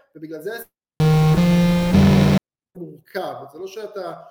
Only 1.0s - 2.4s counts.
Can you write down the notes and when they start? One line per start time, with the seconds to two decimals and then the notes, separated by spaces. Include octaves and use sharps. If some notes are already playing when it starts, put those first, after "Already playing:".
Already playing: D#3
1.37 F3
1.93 F2 D3 G3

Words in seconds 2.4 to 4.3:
מורכב, זה לא שאתה